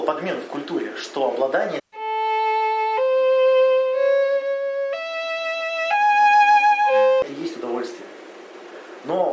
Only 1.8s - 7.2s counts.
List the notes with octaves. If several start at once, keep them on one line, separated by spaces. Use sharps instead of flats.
A4
C5
C#5
C#5
E5
G#5
C5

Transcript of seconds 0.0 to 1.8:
подмен в культуре, что обладание